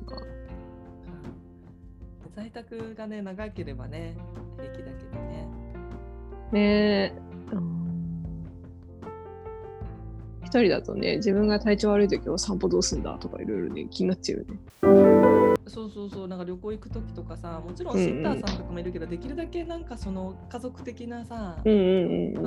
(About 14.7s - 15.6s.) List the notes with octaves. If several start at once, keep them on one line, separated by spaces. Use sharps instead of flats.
G2 E3 G3 B3 D4 G4
A4
B4